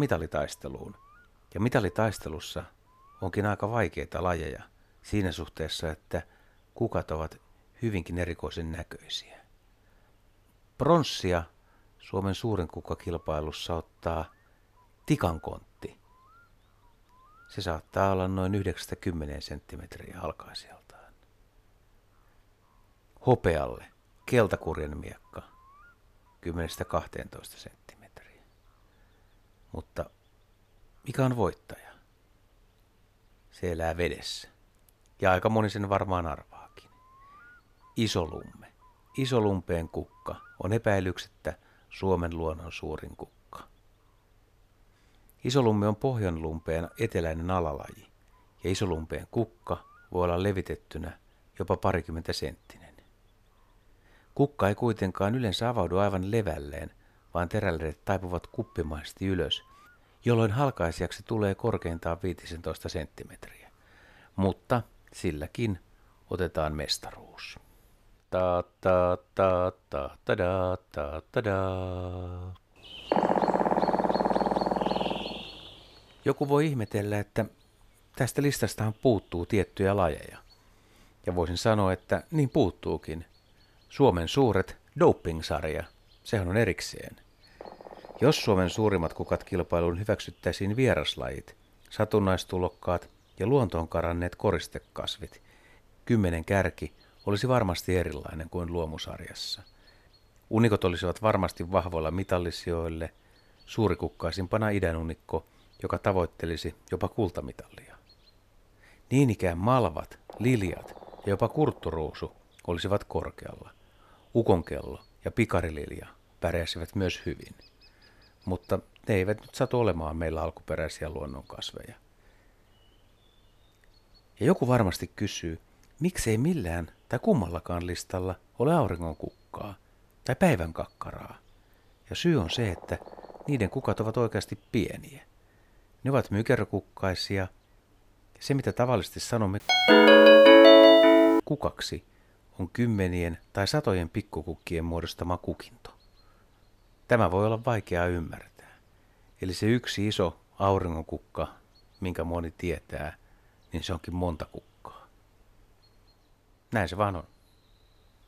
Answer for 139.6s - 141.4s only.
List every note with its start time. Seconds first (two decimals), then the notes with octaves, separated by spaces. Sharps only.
139.69 F#5
139.88 A3 D#4 G#4 B4
140.08 C#5
140.26 C#5
140.46 C#4 E4 A4 C#5
140.65 E5
140.83 E5
141.03 C#4 E4 A4